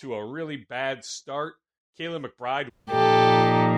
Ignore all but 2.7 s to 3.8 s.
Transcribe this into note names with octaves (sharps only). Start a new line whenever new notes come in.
A#2 F3 A#3 D#4 G4 A4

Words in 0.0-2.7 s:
to a really bad start. Kayla McBride